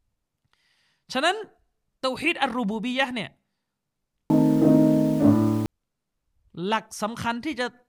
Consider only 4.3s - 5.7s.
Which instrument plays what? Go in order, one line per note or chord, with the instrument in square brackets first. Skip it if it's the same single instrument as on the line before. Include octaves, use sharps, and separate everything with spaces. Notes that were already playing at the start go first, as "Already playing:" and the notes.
Already playing: [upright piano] D#3 A3 C4 D#4 A5
D#3 A3 C4 D#4
A2 A3 D4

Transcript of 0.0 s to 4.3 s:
ฉะนั้นเตาฮิดอัรูบูบียะเนี่ย